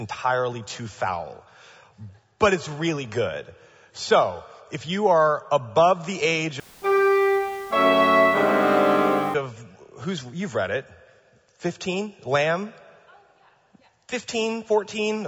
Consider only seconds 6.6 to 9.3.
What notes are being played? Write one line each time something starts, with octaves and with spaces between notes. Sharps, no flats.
G4
F#2 A3 C#5 E5
G#2 D3 G3 G#3 B3 C4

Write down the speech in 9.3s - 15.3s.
of, who's, you've read it, 15? Lamb? 15, 14,